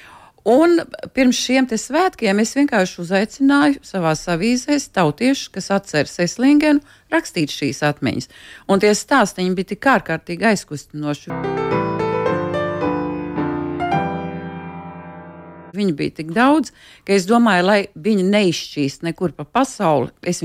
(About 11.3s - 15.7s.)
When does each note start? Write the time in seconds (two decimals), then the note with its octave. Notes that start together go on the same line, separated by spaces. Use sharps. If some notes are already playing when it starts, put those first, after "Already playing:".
Already playing: C2 C3 E3
11.44 G4
11.57 A4
11.71 A2 E3 G3 B4
11.99 A4
12.13 B4
12.26 G2 D3 F3 C5
12.54 D5
12.81 D2 D3 F3 B4
13.36 F2 D3 F3
13.80 F5
13.91 F2 E3 G3 G5